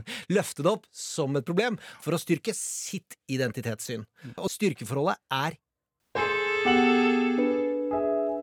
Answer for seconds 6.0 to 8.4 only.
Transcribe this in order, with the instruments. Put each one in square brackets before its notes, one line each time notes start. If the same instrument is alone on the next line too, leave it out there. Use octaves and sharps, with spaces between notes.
[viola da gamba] G#4 A4 [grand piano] C5 G#5 C6
[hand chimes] B3 [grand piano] G4 F#5 F#7
[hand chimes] D4 B4
[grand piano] G#4 E5